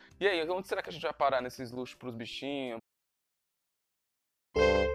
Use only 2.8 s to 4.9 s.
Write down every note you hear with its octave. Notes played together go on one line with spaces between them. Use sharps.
C#2 G2 A4 C5 C6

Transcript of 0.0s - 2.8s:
E aí, onde será que a gente vai parar nesses luxos para os bichinhos,